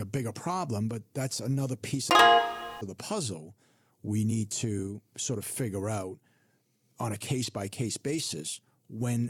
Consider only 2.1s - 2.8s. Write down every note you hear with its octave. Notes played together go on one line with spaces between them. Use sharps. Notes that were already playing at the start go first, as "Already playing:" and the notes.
A#3 F4 G#4